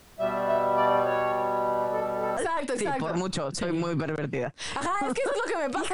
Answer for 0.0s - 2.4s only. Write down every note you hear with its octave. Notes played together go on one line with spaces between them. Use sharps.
B2 G3 E5
E5
D5
C#5
A4
A4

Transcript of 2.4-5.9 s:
Exacto, Sí, exacto. por mucho, soy muy pervertida. Ajá, es que eso es lo que me pasa.